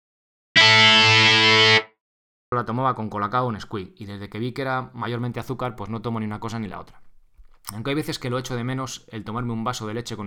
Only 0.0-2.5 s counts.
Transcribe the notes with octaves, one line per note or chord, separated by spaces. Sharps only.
E4 A4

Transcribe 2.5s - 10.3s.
la tomaba con colacao o Nesquik, y desde que vi que era mayormente azúcar, pues no tomo ni una cosa ni la otra. Aunque hay veces que lo echo de menos el tomarme un vaso de leche con